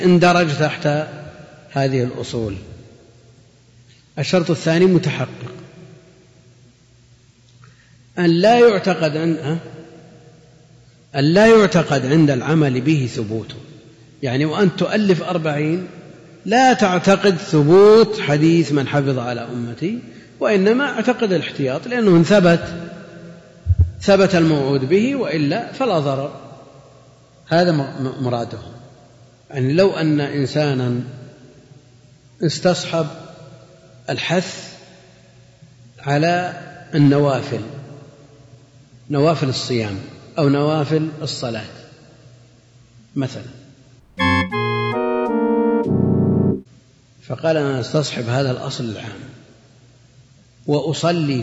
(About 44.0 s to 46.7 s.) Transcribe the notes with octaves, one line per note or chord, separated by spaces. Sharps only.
F#2 C4 A5 C6 C#6 G#6
A#2 G#4 G#5 C6
B3 F#4 A#4 D#5
A3 A#3 D4 A#4
G2 C3 D#3 F#3 G3 A3